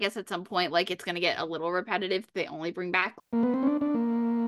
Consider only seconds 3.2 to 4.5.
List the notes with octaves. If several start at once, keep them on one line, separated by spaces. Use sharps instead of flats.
A#3
B3
C4
C#4
D4
D4
A#3